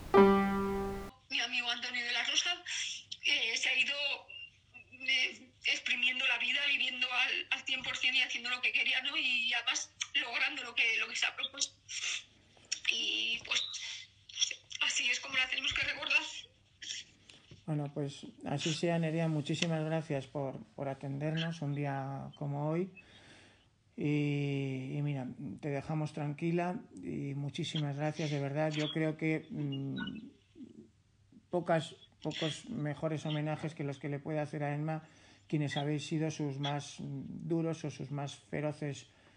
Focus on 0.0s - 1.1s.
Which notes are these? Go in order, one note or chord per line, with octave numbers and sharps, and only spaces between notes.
G3 G4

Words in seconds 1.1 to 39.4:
mi amigo Antonio de la Rosa, eh, se ha ido eh, exprimiendo la vida, viviendo al, al 100% y haciendo lo que quería, ¿no? Y además logrando lo que, lo que se ha propuesto. Y pues tenemos que. Bueno, pues así sea, Nerea. Muchísimas gracias por, por atendernos un día como hoy. Y, mira, te dejamos tranquila y muchísimas gracias, de verdad. Yo creo que mmm, pocas, pocos mejores homenajes que los que le puede hacer a Emma quienes habéis sido sus más duros o sus más feroces